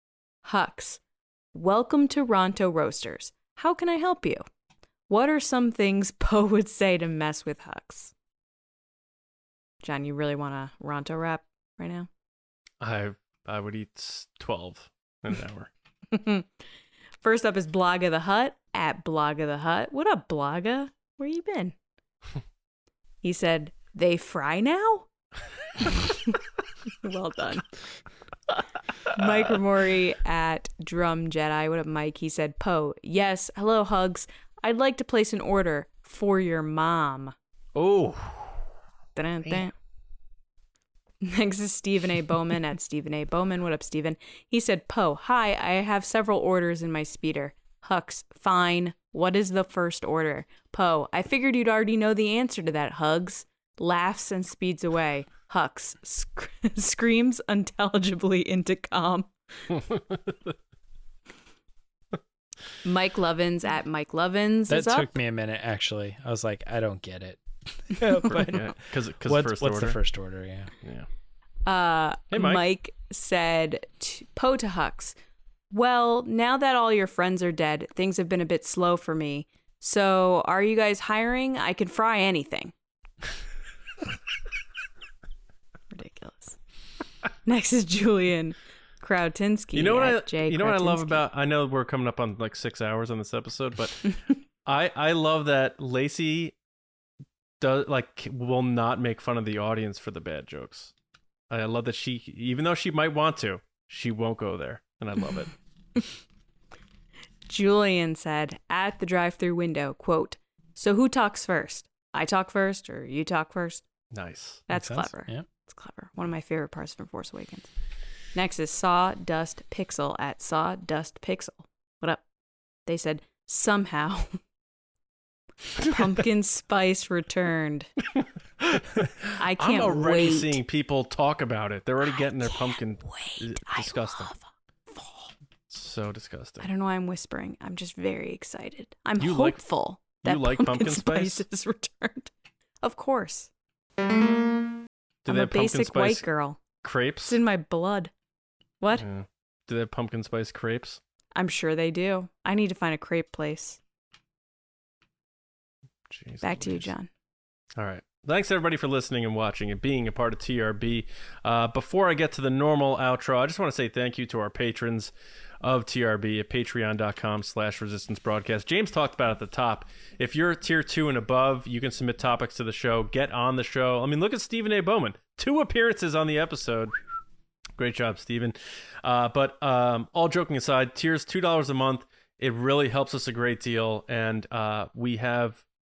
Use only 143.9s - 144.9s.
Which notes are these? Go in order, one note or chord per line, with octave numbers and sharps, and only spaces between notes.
G3
A3
A#3